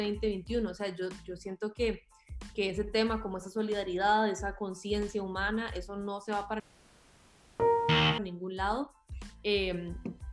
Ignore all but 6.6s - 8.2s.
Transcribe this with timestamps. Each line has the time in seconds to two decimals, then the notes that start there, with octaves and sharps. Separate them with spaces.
7.60 A#4
7.89 D#2